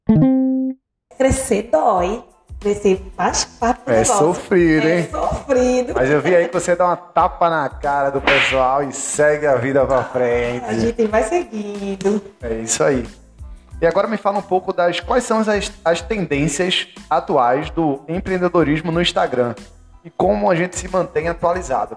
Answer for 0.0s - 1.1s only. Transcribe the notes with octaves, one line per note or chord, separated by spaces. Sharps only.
A3
D#3
C4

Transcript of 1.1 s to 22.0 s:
Crescer dói. Crescer faz parte do É negócio. sofrido, é hein? sofrido. Mas eu vi aí que você dá uma tapa na cara do pessoal e segue a vida pra A frente. gente vai seguindo. É isso aí. E agora me fala um pouco das quais são as, as tendências atuais do empreendedorismo no Instagram e como a gente se mantém atualizado.